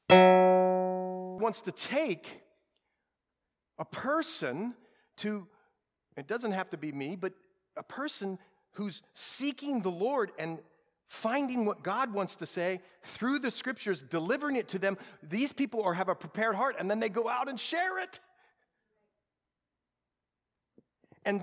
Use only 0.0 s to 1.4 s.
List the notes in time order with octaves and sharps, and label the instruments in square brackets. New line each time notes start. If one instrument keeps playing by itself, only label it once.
[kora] F#3 E5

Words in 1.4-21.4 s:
wants to take a person to, it doesn't have to be me, but a person who's seeking the Lord and finding what God wants to say through the scriptures, delivering it to them. These people are, have a prepared heart, and then they go out and share it. And